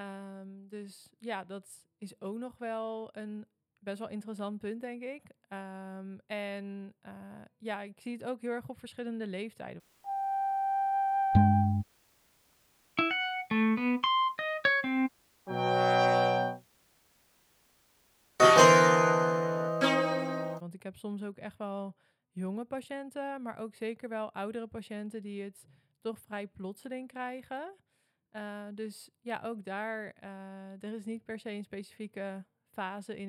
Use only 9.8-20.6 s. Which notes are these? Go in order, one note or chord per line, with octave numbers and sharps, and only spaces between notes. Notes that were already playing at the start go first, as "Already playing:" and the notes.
G5
G2 G#3
E4
F#5
A3
B3
C6
D#5
C#5
C4
B2 F#3 G5
B2 E3 G3 F#4 D#5
D3 E3 B3 A#4 C5 C6
C4 D#4